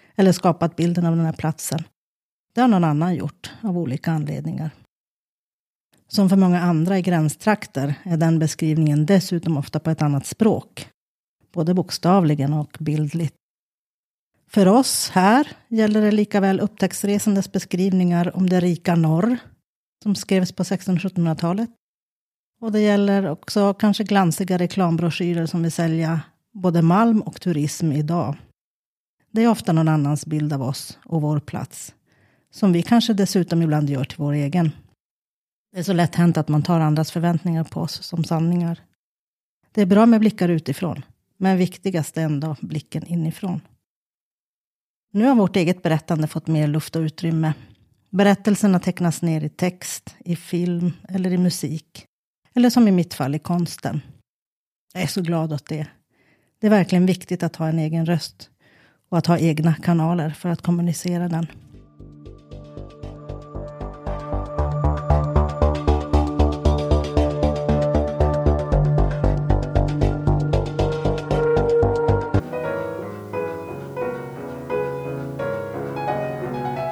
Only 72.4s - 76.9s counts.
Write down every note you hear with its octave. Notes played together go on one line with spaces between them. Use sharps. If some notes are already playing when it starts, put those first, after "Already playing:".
Already playing: E2 D#3 F#3
B4 D#5
G#2 E3 A#4 C#5
G#2 F#3
F#2 E3 G#4 B4
C#2 C#3 F#3
B4
C#2 B2 F#3 F#4 A#4
E2 C#3 E3
C#2 C#3 F#3 G#4 B4
E2 C#3 E3
G#2 E3 A#4 C#5
C#2 C#3 E3
G#5
D#2 C#3 F#3 D#5 F#5
C#2 B2 F#3
G#5
F#5
E5 G#5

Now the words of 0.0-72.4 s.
eller skapat bilden av den här platsen. Det har någon annan gjort av olika anledningar. Som för många andra i gränstrakter är den beskrivningen dessutom ofta på ett annat språk. Både bokstavligen och bildligt. För oss här gäller det lika väl upptäcktsresandes beskrivningar om det rika norr som skrevs på 1600-1700-talet. Och det gäller också kanske glansiga reklambroschyrer som vill sälja både malm och turism idag. Det är ofta någon annans bild av oss och vår plats. Som vi kanske dessutom ibland gör till vår egen. Det är så lätt hänt att man tar andras förväntningar på oss som sanningar. Det är bra med blickar utifrån, men viktigast är ändå blicken inifrån. Nu har vårt eget berättande fått mer luft och utrymme. Berättelserna tecknas ner i text, i film eller i musik. Eller som i mitt fall i konsten. Jag är så glad åt det. Det är verkligen viktigt att ha en egen röst och att ha egna kanaler för att kommunicera den.